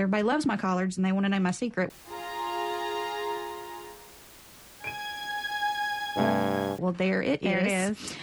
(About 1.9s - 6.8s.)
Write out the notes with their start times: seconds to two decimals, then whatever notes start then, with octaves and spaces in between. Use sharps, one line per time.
2.08 F4 G#4 A#5
4.84 G#5 G#6 D7 D#7
6.17 G2 C3 A3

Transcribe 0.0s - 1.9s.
Everybody loves my collards, and they want to know my secret.